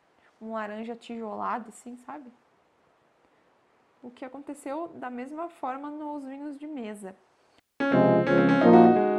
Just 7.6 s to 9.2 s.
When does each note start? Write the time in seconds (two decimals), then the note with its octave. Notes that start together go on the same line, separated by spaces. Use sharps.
7.80 C#4
7.91 C#2 C3 F3 G#3 C4
8.27 C#2 C#3 F3 C#4
8.38 C4
8.49 C#4
8.61 A#2 F3 A#3 D#4
8.73 F#4
8.85 F#4
8.96 G#3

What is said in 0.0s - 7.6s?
um laranja tijolado, assim, sabe? O que aconteceu da mesma forma nos vinhos de mesa.